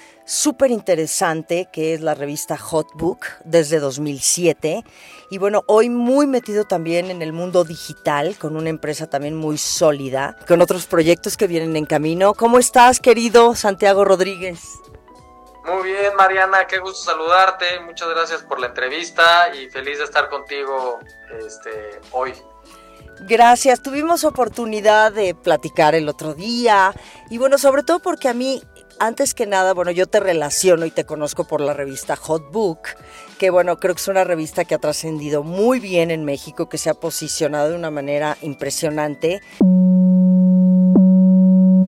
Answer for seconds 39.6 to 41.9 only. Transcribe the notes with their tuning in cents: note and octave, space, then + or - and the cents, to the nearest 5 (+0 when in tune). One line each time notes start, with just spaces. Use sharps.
F#3 -10
F#3 +15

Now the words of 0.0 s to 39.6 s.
súper interesante que es la revista Hot Book desde 2007. Y bueno, hoy muy metido también en el mundo digital con una empresa también muy sólida, con otros proyectos que vienen en camino. ¿Cómo estás, querido Santiago Rodríguez? Muy bien, Mariana, qué gusto saludarte. Muchas gracias por la entrevista y feliz de estar contigo este, hoy. Gracias, tuvimos oportunidad de platicar el otro día y bueno, sobre todo porque a mí antes que nada, bueno, yo te relaciono y te conozco por la revista Hot Book, que bueno, creo que es una revista que ha trascendido muy bien en México, que se ha posicionado de una manera impresionante